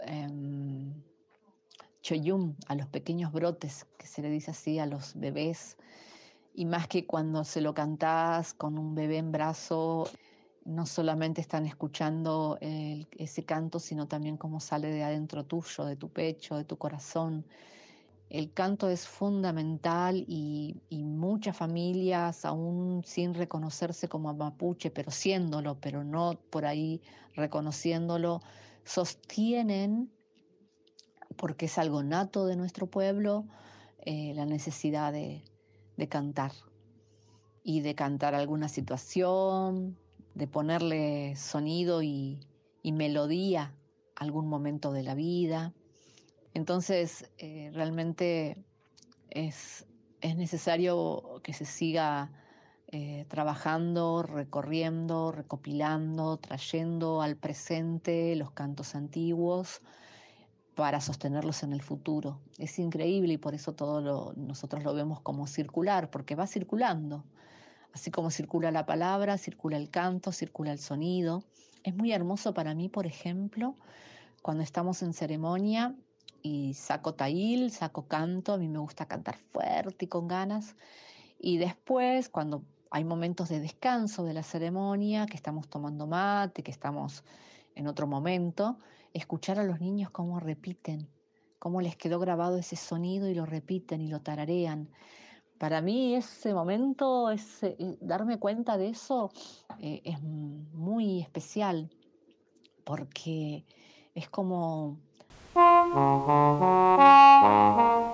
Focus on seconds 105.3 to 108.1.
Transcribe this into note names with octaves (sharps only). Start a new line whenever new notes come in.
F4
C#3
D3
F#3
C#4
G#2
A#3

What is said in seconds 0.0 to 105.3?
eh, choyum, a los pequeños brotes, que se le dice así a los bebés. Y más que cuando se lo cantás con un bebé en brazo, no solamente están escuchando ese canto, sino también cómo sale de adentro tuyo, de tu pecho, de tu corazón. El canto es fundamental y, y, muchas familias, aún sin reconocerse como mapuche, pero siéndolo, pero no por ahí reconociéndolo, sostienen, porque es algo nato de nuestro pueblo, eh, la necesidad de, de cantar y de cantar alguna situación, de ponerle sonido y, melodía a algún momento de la vida. Entonces, eh, realmente es, es, necesario que se siga eh, trabajando, recorriendo, recopilando, trayendo al presente los cantos antiguos, para sostenerlos en el futuro. Es increíble y por eso todo lo, nosotros lo vemos como circular, porque va circulando. Así como circula la palabra, circula el canto, circula el sonido. Es muy hermoso para mí, por ejemplo, cuando estamos en ceremonia y saco tail, saco canto, a mí me gusta cantar fuerte y con ganas. Y después, cuando hay momentos de descanso de la ceremonia, que estamos tomando mate, que estamos en otro momento, escuchar a los niños cómo repiten, cómo les quedó grabado ese sonido y lo repiten y lo tararean. Para mí ese momento, ese, darme cuenta de eso eh, es muy especial, porque es como,